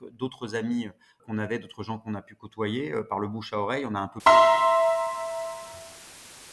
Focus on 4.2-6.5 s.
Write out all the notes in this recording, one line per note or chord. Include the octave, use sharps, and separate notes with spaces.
E5 A#5 C6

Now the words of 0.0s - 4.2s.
d'autres amis qu'on avait, d'autres gens qu'on a pu côtoyer, euh, par le bouche à oreille, on a un peu